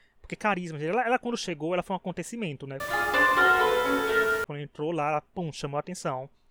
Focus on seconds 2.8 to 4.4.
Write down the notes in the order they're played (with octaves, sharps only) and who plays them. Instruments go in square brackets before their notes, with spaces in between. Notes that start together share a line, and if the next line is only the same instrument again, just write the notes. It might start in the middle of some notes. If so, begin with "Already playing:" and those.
Already playing: [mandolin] D5
F4 G#4
D4 C5 D5
F#4 A4 A#4 C5
A#3 A4 B4
C#4 F#4
A3 A#4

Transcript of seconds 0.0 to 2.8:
Porque carisma, ela, ela, quando chegou, ela foi um acontecimento, né?